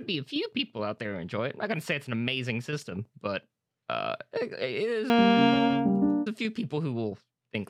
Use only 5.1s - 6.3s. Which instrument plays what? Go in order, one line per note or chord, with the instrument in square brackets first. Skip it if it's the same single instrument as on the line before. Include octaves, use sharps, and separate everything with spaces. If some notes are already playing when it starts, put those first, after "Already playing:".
Already playing: [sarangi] A#3
[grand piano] G3
C#3
C#4
C#3
G3
D4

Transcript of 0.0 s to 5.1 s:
be a few people out there who enjoy it. I'm not gonna say it's an amazing system, but uh, there's